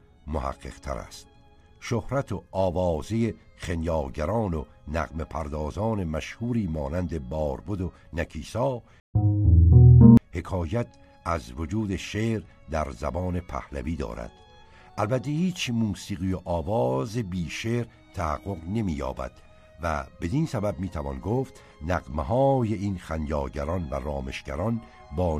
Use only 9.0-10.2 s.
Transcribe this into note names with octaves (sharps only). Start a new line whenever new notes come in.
G#2
E2
B2
G#3 A#3